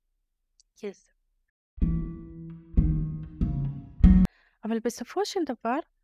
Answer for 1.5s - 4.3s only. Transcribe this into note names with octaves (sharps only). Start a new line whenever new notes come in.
E3
D#3
C#3
F#3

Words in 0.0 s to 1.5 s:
לכסף.